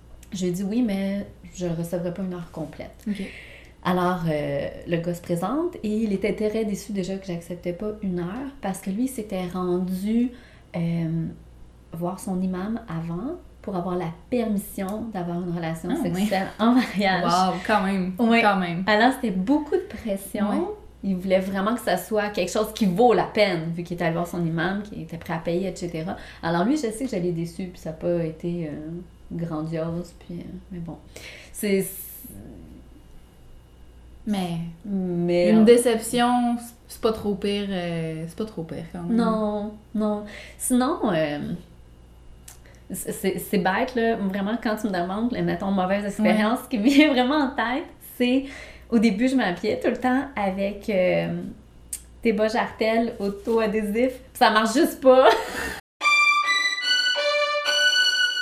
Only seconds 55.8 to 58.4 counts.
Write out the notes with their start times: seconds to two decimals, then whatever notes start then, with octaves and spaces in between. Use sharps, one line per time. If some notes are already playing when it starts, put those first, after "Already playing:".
56.02 D6
56.46 B6
56.84 F#6
57.16 D5
57.65 F#6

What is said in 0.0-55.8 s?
Je lui ai dit oui, mais je ne recevrai pas une heure complète. Alors, euh, le gars se présente et il était très déçu déjà que j'acceptais pas une heure parce que lui, s'était rendu euh, voir son imam avant pour avoir la permission d'avoir une relation Ah, sexuelle en mariage. Wow, quand même. Ouais. Quand même. Alors, c'était beaucoup de pression. Il voulait vraiment que ça soit quelque chose qui vaut la peine, vu qu'il était allé voir son imam, qu'il était prêt à payer, etc. Alors lui, je sais que j'allais déçu, puis ça n'a pas été euh, grandiose, puis... mais bon. C'est... Mais Mais... une déception, c'est pas trop pire. euh, c'est pas trop pire quand même. Non, non. Sinon, euh, c'est bête, là. Vraiment, quand tu me demandes, mettons, mauvaise expérience, ce qui me vient vraiment en tête, c'est au début, je m'habillais tout le temps avec euh, des bas jartelles auto-adhésifs. Ça marche juste pas.